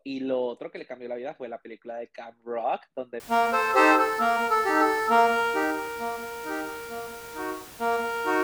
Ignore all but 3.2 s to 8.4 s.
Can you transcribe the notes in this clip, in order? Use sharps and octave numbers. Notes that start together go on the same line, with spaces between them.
A#3 A#4
A4 C5
D#4 G4 A4 C5
A4
A#3 A#4
A4
D#4 G4
A4
A#3 A#4
D#4 G4
A#3
D#4 G4
A#3
D#4 F#4
A#3 A#4
D#4 F#4